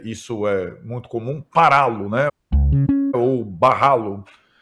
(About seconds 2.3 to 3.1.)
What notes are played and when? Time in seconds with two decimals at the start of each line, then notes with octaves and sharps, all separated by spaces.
2.53 C#2
2.72 C#3
2.89 C#4